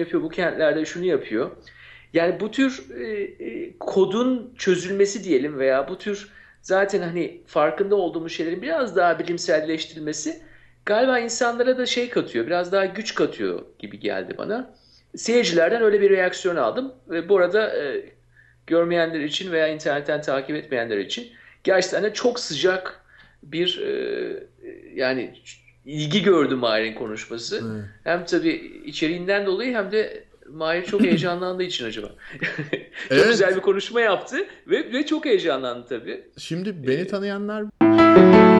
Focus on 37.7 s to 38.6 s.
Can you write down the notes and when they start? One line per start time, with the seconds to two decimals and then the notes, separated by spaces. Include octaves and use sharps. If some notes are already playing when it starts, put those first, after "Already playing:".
37.81 A2
37.98 E4
38.16 F#3
38.33 A3